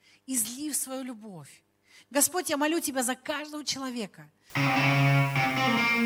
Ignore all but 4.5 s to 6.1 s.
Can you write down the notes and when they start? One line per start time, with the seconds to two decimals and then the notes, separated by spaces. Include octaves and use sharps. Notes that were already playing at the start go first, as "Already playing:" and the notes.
4.57 C#3
4.66 C3
4.76 C#3
5.37 C3
5.57 C4
5.67 A#3
5.77 A#3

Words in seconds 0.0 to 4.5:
излив свою любовь. Господь, я молю Тебя за каждого человека,